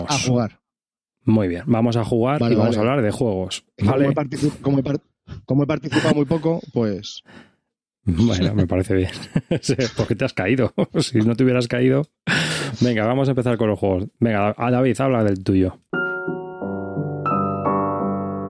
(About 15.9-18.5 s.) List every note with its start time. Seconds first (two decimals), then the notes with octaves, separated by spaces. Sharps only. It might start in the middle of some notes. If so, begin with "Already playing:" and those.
15.93 F#3 F6
16.27 F#3
16.61 G2
16.96 D3
17.26 E6
17.30 G2 D#6
17.65 G2 C#6
18.00 G2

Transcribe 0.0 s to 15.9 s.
A jugar. muy bien. Vamos a jugar Vale, y vamos vale. a hablar de juegos. Como, Vale. he como he como he participado muy poco, pues Bueno, me parece bien. Porque te has caído. Si no te hubieras caído. Venga, vamos a empezar con los juegos. Venga, a David, habla del tuyo.